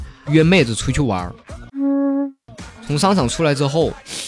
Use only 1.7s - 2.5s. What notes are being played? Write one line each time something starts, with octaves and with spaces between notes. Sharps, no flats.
C#4